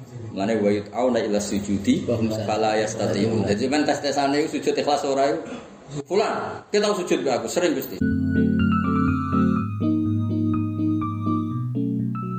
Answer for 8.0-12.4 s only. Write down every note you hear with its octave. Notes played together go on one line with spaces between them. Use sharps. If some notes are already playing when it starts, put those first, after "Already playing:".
Already playing: F#2 D3 F#3 A3 C4 F#6
F#2
D3 F#3 A3 C4
F#2 F6
E6
D3 F#3 A3 C4 D6
D6
F#2 D#6
D3 F#3 A3 C4 E6
G#2 D#6
F3 A#3 D#4
G#2
F3 A#3 D#4
G#2 D#6
F3 A#3 D#4
G#2 D6
F3 A#3 D#4
B2
F#3 A3 C#4
B2
E6
F#3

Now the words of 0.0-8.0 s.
Mulane wa yut'auna ila sujudi fala yastati'un. Jadi men tes-tesane sujud ikhlas ora iku Fulan, kita tahu sujud ke aku, sering Gusti.